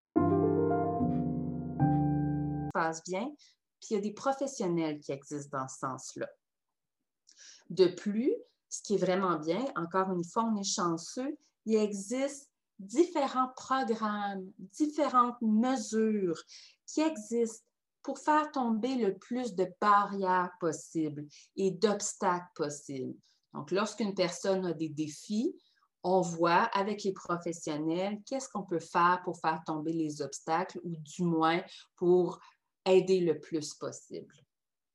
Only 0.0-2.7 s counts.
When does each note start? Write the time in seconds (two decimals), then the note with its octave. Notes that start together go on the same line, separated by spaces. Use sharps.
0.16 G2 E3 F4
0.30 G4
0.43 A4
0.56 A#4
0.70 F5
0.84 F5
0.98 E2 D3 F3
1.79 D2 D3 F3 G5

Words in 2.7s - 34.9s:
passe bien. Puis il y a des professionnels qui existent dans ce sens-là. De plus, ce qui est vraiment bien, encore une fois, on est chanceux, il existe différents programmes, différentes mesures qui existent pour faire tomber le plus de barrières possibles et d'obstacles possibles. Donc, lorsqu'une personne a des défis, on voit avec les professionnels qu'est-ce qu'on peut faire pour faire tomber les obstacles ou du moins pour aider le plus possible?